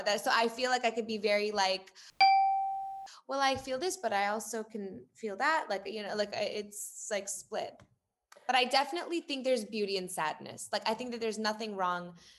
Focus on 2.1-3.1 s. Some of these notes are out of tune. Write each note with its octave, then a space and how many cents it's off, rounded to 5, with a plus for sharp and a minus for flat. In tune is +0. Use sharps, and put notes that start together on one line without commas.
G5 -10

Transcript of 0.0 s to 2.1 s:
That so I feel like I could be very like,